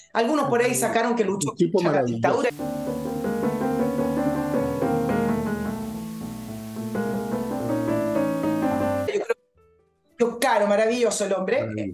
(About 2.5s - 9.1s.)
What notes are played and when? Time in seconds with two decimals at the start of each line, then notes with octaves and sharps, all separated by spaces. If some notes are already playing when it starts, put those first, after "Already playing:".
Already playing: D3
2.59 D#2 C4 D4
2.86 D#2 B3 C#4
3.05 A#3 C4
3.15 D3
3.24 G#3 A#3
3.43 D3 A3 B3
3.61 A#3 C4
3.70 D#2
3.79 B3 C#4
3.98 D#2 B3 C#4
4.17 C4 D4
4.26 D3
4.35 C4 D4
4.53 E1 B3 C#4
4.81 D#3 A#3 C4
5.09 E1 G#3 A#3
5.29 A3
5.37 D#2
5.46 G#3
5.65 B1 A3
5.94 E3
6.21 B1
6.48 A2
6.76 A#2 A3
6.95 G#3 A#3
7.04 C2
7.14 G#3 A#3
7.32 C2 A3 B3
7.51 C4 D4
7.60 A#2
7.69 C#4 D#4
7.87 A1 D4 E4
8.15 E3 C#4 D#4
8.43 A1 C#4 D#4
8.62 C4 D4
8.71 G2
8.80 C4 D4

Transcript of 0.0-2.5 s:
Algunos por ahí sacaron que luchó contra la dictadura.